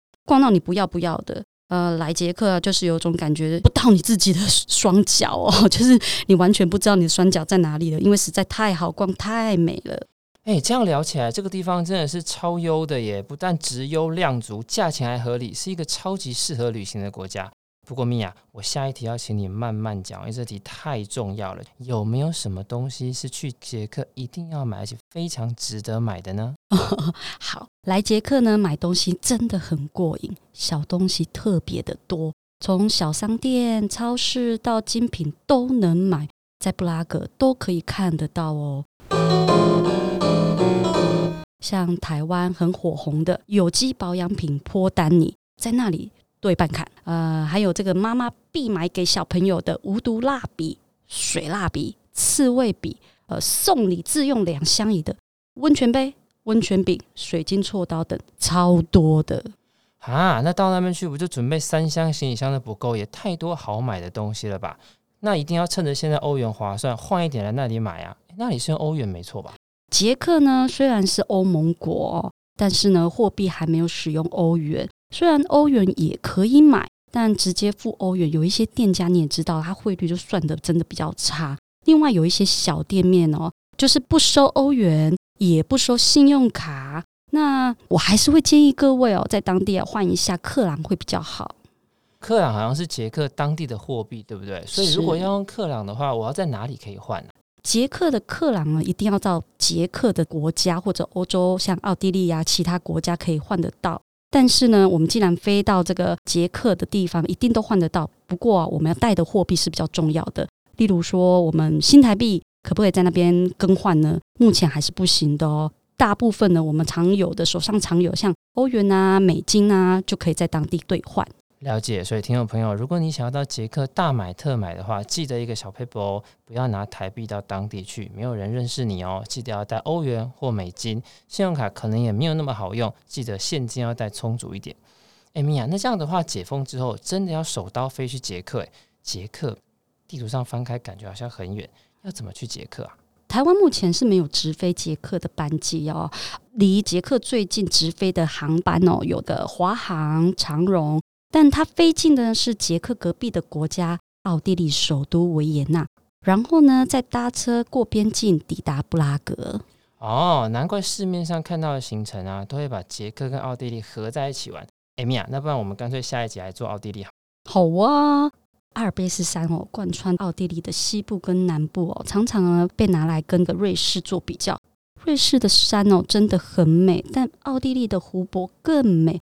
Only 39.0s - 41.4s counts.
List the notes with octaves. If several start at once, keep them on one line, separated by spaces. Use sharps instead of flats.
A1 A2 E3 G4
F#4
A#1 A2 E3 G#3 F4
B1 B2 G3
A1 G#2 E3 G3 D4
B1 A#2 F#3
E4
A#1 A2 E3 G3 D#4